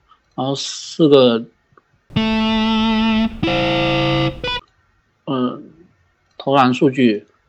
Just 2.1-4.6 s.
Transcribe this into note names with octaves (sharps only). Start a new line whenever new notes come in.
A3
E4 C5
B4 B5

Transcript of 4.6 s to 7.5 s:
嗯投篮数据，